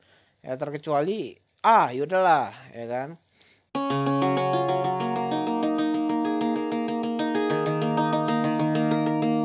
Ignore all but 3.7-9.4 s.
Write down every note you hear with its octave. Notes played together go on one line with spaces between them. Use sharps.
C#4
C#3
C#4
F#3
C#4
F4
F#3
F#3
A#3
A#3
D#4
A#3
D#4
D#4
A#3
A#3
G#4
A#3
A#3
A#3
A#3
A#3
D#4
G#4
D#3
D#3
A#3
D#4
D#4
A#3
D#3
D#3
A#3
A#4
A#4
A#3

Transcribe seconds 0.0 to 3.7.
Ya terkecuali ah yaudahlah ya kan.